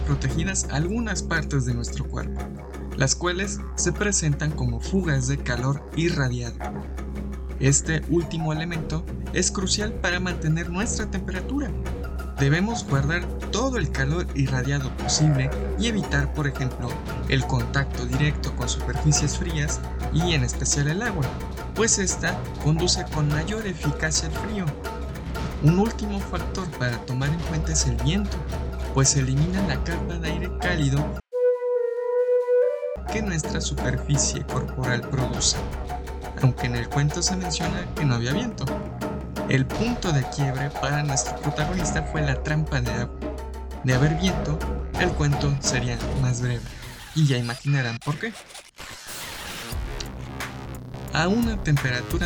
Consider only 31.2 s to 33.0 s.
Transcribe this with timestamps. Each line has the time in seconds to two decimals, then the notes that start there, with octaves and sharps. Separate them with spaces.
31.32 B4
31.53 B4
31.74 A#4
31.96 B4
32.18 B4
32.40 B4
32.62 D5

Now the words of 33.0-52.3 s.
que nuestra superficie corporal produce, aunque en el cuento se menciona que no había viento. El punto de quiebre para nuestro protagonista fue la trampa de agua. De haber viento, el cuento sería más breve, y ya imaginarán por qué. A una temperatura